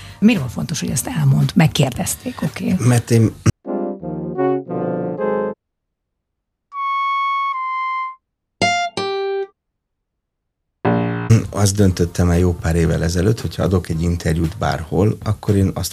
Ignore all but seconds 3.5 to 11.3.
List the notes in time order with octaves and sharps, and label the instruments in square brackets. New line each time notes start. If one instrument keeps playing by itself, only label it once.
[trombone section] G3 G#3 C4 D4 F4
D#2 F3
C#3 F#4
C2 B2 D3 F3
G#1 F#3 G#3 G#4 A4 C5
[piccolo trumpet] C#6
C6
[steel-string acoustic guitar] F5
G4
[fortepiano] A#1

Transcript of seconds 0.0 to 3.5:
miért van fontos, hogy ezt elmond? Megkérdezték, oké? Okay. Mert én